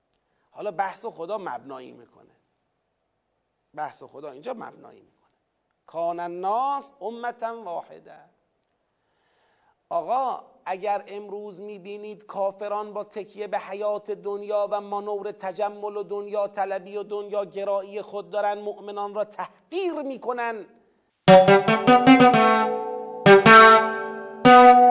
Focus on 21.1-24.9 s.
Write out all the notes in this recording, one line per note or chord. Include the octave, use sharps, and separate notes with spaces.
F#3
G3
A3
B3
C4
B3
A3
G3
A3
B3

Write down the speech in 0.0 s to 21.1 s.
حالا بحث خدا مبنایی می‌کنه. بحث خدا اینجا مبنایی می‌کنه. کان الناس امتا واحده آقا اگر امروز می‌بینید کافران با تکیه به حیات دنیا و مانور تجمل و دنیا طلبی و دنیا گرایی خود دارن مؤمنان را تحقیر می‌کنن